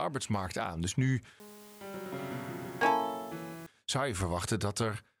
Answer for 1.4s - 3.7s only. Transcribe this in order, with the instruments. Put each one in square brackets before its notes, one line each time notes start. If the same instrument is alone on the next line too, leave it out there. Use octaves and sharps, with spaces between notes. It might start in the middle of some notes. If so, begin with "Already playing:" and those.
Already playing: [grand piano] G#3
G3
F#3
F#3
C#3
C3
B2
F3
F#3
[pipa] A#3 C#4 E4 A4
[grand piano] E3